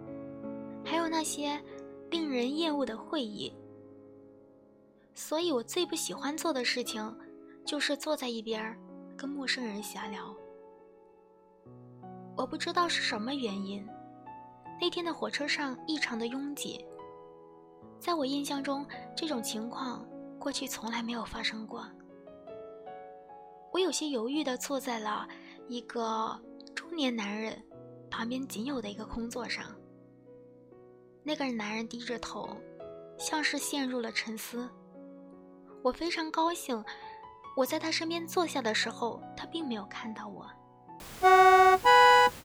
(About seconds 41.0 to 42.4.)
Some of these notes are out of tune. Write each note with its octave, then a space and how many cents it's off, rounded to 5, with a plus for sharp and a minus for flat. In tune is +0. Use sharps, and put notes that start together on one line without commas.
F#4 +35 F#5 +0
B4 +0 G#5 +0 B5 +0